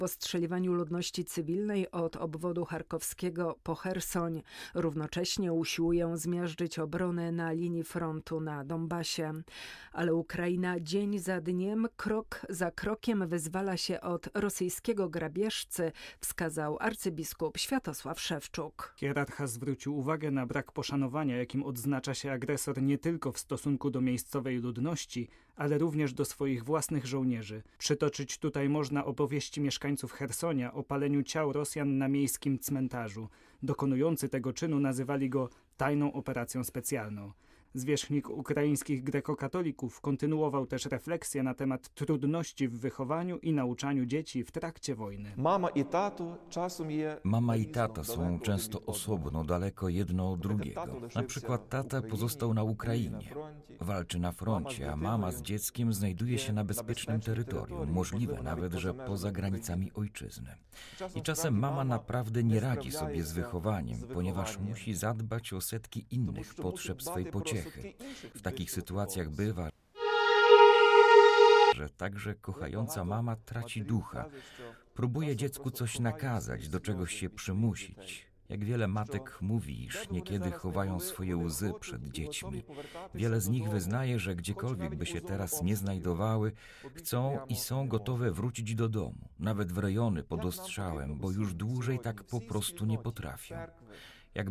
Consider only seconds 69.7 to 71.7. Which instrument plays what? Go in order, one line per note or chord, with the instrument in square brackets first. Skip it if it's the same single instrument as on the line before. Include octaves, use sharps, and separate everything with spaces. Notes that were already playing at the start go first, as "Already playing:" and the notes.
[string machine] G#4 A#4 A#5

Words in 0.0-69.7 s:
ostrzeliwaniu ludności cywilnej od obwodu charkowskiego po Hersoń. Równocześnie usiłują zmiażdżyć obronę na linii frontu na Donbasie. Ale Ukraina dzień za dniem, krok za krokiem wyzwala się od rosyjskiego grabieżcy, wskazał arcybiskup Światosław Szewczuk. Hierarcha zwrócił uwagę na brak poszanowania, jakim odzyskał odznacza się agresor nie tylko w stosunku do miejscowej ludności, ale również do swoich własnych żołnierzy. Przytoczyć tutaj można opowieści mieszkańców Hersonia o paleniu ciał Rosjan na miejskim cmentarzu. Dokonujący tego czynu nazywali go tajną operacją specjalną. Zwierzchnik ukraińskich grekokatolików kontynuował też refleksję na temat trudności w wychowaniu i nauczaniu dzieci w trakcie wojny. Mama i tato czasem je... Mama i tata są często osobno, daleko jedno od drugiego. Na przykład tata pozostał na Ukrainie, walczy na froncie, a mama z dzieckiem znajduje się na bezpiecznym terytorium, możliwe nawet, że poza granicami ojczyzny. I czasem mama naprawdę nie radzi sobie z wychowaniem, ponieważ musi zadbać o setki innych potrzeb swej pociechy w takich sytuacjach bywa,